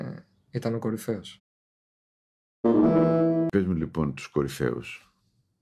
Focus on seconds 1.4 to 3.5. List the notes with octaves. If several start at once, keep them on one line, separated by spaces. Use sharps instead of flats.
A#2
G#2
E3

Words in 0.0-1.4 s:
ήταν ο κορυφαίος.